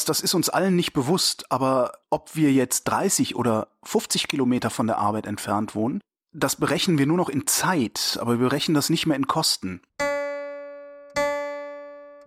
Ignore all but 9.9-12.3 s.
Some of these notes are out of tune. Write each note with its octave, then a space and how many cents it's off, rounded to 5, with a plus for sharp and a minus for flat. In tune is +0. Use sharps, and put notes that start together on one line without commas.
D4 -45
D4 -30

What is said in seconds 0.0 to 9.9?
das ist uns allen nicht bewusst, aber ob wir jetzt 30 oder 50 Kilometer von der Arbeit entfernt wohnen, das berechnen wir nur noch in Zeit, aber wir berechnen das nicht mehr in Kosten.